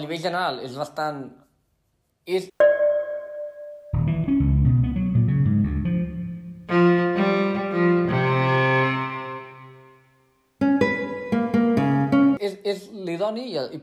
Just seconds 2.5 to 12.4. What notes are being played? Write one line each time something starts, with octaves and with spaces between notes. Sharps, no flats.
D5
D#1
E3
C#4
C#2
B2
B3
F#3
A#2
C#3
G#2
D2
F3
F3
G3
F3
C3
C#4
B4
A#3
A#3
C#3
C#4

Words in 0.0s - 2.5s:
nivell general és bastant... És,